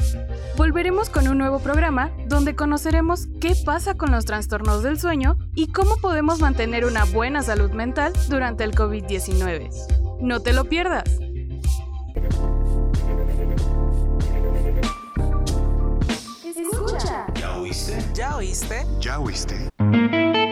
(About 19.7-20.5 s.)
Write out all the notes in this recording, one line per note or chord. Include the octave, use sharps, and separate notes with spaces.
G#2
A#3
E4
A4